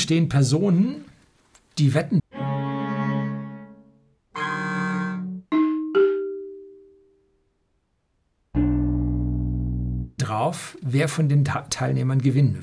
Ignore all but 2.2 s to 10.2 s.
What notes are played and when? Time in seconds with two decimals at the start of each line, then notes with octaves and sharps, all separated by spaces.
2.33 C#3 G#3 A3 C#4
4.36 A#2 D3 D#3 F#3 C6 D#6 G#6
5.52 D#4
5.95 G4
8.55 B1 D4